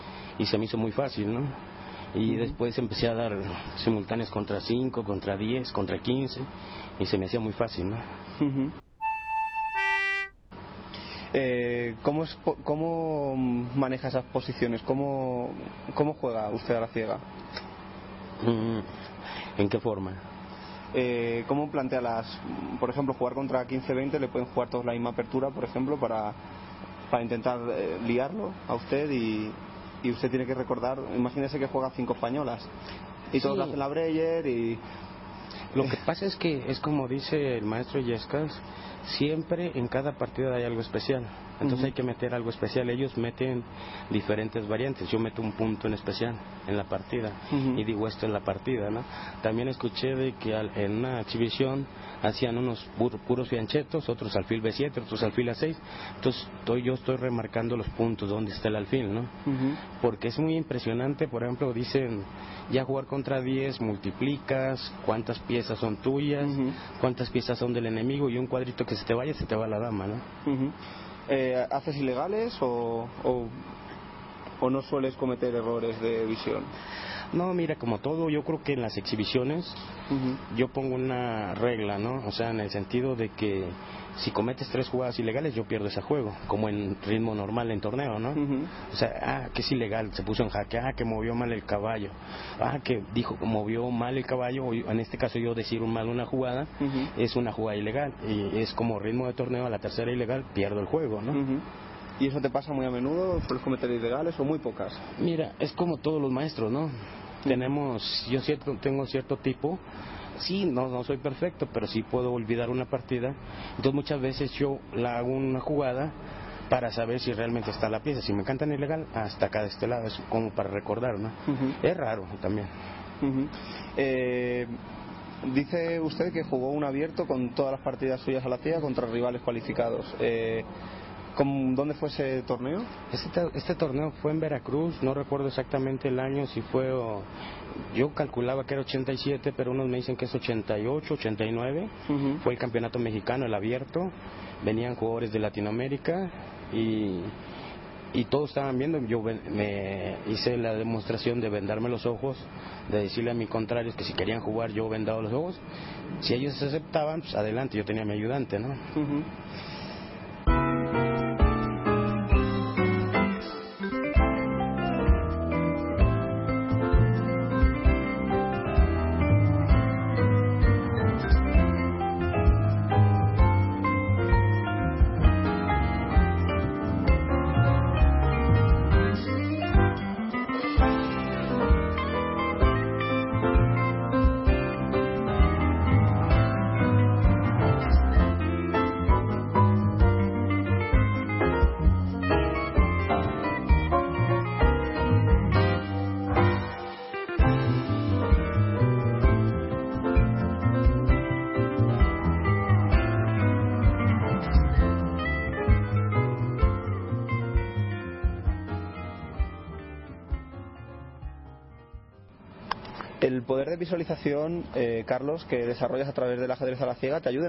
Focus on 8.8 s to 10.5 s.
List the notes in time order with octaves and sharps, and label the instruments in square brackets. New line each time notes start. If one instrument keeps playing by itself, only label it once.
[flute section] A5
[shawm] G4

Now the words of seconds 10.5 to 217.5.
Eh, ¿cómo, es ¿Cómo maneja esas posiciones? ¿Cómo, ¿Cómo juega usted a la ciega? Mm, ¿En qué forma? Eh, ¿Cómo plantea las... Por ejemplo, jugar contra 15-20 le pueden jugar todos la misma apertura, por ejemplo, para, para intentar eh, liarlo a usted y, y usted tiene que recordar, imagínese que juega cinco españolas y todos Sí. le hacen la Breyer y... Lo que pasa es que es como dice el maestro Yescas, siempre en cada partida hay algo especial. Entonces hay que meter algo especial. Ellos meten diferentes variantes. Yo meto un punto en especial en la partida y digo esto en la partida, ¿no? También escuché de que al- en una exhibición hacían unos pur- puros fianchetos, otros alfil B7, otros alfil A6. Entonces estoy, yo estoy remarcando los puntos donde está el alfil, ¿no? porque es muy impresionante, por ejemplo, dicen, ya jugar contra 10 multiplicas, cuántas piezas son tuyas, cuántas piezas son del enemigo y un cuadrito que se te vaya, se te va la dama, ¿no? Eh, ¿Haces ilegales o, o, o no sueles cometer errores de visión? No, mira, como todo, yo creo que en las exhibiciones yo pongo una regla, ¿no? O sea, en el sentido de que si cometes tres jugadas ilegales, yo pierdo ese juego, como en ritmo normal en torneo, ¿no? O sea, ah, que es ilegal, se puso en jaque, ah, que movió mal el caballo, ah, que dijo que movió mal el caballo, o en este caso yo decir mal una jugada, es una jugada ilegal, y es como ritmo de torneo, a la tercera ilegal, pierdo el juego, ¿no? ¿Y eso te pasa muy a menudo? ¿Sueles cometer ilegales o muy pocas? Mira, es como todos los maestros, ¿no? Tenemos, yo cierto, tengo cierto tipo, sí, no, no soy perfecto, pero sí puedo olvidar una partida. Entonces muchas veces yo la hago una jugada para saber si realmente está la pieza. Si me cantan ilegal, hasta acá de este lado, es como para recordar, ¿no? Es raro también. Eh, dice usted que jugó un abierto con todas las partidas suyas a la ciega contra rivales cualificados. Eh, ¿Dónde fue ese torneo? Este, este, torneo fue en Veracruz, no recuerdo exactamente el año, si fue, yo calculaba que era 87, pero unos me dicen que es 88, 89. Fue el campeonato mexicano, el abierto, venían jugadores de Latinoamérica y, y todos estaban viendo, yo me hice la demostración de vendarme los ojos, de decirle a mis contrarios que si querían jugar yo vendado los ojos, si ellos aceptaban, pues adelante, yo tenía mi ayudante, ¿no? ¿El poder de visualización, eh, Carlos, que desarrollas a través del ajedrez a la ciega, te ayuda